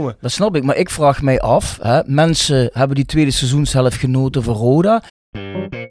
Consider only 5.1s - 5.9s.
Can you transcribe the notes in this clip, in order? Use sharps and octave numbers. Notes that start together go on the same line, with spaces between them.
G2
E3 F#3 G3
A#2 C5 C#7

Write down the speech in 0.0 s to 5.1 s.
Dat snap ik, maar ik vraag mij af. Hè, mensen hebben die tweede seizoenshelft genoten van Roda.